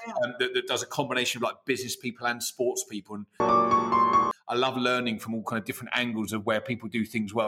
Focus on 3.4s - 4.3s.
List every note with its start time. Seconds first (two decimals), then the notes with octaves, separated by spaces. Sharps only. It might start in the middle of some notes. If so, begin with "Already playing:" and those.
Already playing: A#2 F#3 A#3 D4 C#6
3.49 D6
3.71 C#6
3.92 C6
4.13 C#6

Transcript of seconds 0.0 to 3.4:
um, that, that, does a combination of like business people and sports people, and